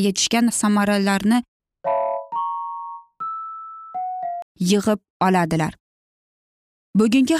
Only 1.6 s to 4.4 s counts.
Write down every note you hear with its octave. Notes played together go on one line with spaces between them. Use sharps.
C#5 E5 F5 A5 B5
A#5 C#6
E6
F#5
F5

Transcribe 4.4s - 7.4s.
yig'ib oladilar. Bugungi